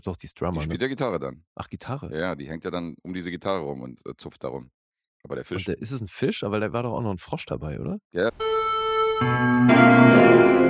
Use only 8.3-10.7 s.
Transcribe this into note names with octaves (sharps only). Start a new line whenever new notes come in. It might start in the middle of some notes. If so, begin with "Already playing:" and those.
A4
B2
C3 A3 A#3 C#4 E4 F4
E3 G#3 C4 F4 F#4 C5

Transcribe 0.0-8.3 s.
doch die ist Drummer. Die spielt Ne? ja Gitarre dann. Ach, Gitarre. Ja, die hängt ja dann um diese Gitarre rum und äh, zupft darum. Aber der Fisch, Und der, ist es ein Fisch? Aber da war doch auch noch ein Frosch dabei, oder? ja,